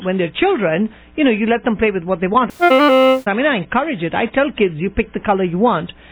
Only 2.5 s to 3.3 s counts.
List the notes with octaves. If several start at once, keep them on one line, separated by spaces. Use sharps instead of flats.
F4
C4
D4
C4